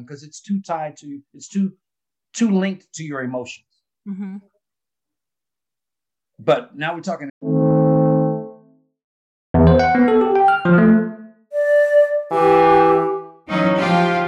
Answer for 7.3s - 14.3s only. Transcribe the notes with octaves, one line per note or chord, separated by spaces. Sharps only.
D#3 A3 C4
E2
C5
F#5
B3
A4
G4
G5
F6
F3
A3
D5
E3 G4
E3 F#3 C#4 D#4
F3 F4 G4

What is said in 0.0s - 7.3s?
because it's too tied to it's too too linked to your emotions. Mm-hmm. But now we're talking